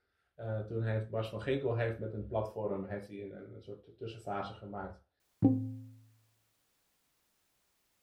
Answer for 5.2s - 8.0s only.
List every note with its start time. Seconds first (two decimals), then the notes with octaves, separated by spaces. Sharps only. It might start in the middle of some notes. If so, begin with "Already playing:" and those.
5.42 A2 C4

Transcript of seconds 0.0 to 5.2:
Eh, toen heeft Bas van Ginkel heeft met een platform heeft hij een, een soort tussenfase gemaakt